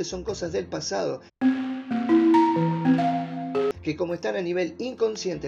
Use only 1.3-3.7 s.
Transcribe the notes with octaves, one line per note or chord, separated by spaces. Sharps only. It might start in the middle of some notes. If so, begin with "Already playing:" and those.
C4
A#3
E4
A#5
E3
C4
F5
G#4